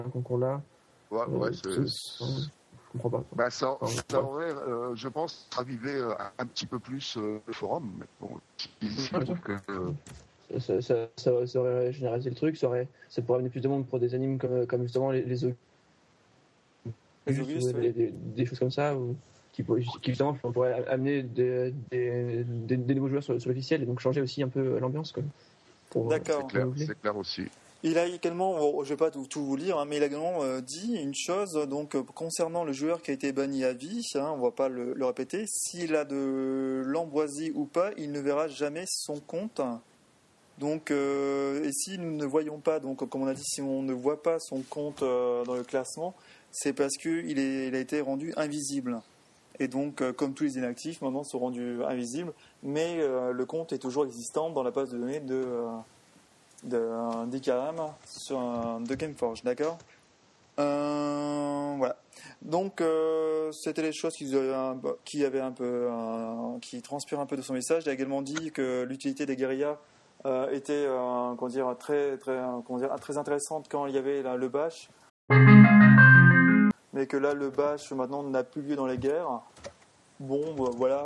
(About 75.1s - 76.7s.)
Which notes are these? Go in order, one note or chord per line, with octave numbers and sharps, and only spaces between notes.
C3 G#4
G#3 G#4
G#3 F5
C3 D#5
C3 C5
F3
C4
G#3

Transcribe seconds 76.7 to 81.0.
mais que là, le bash maintenant n'a plus lieu dans les guerres. Bon, bah, voilà.